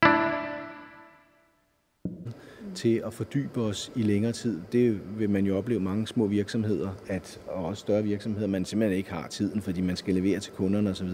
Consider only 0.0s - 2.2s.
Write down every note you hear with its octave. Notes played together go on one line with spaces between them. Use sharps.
D4 E4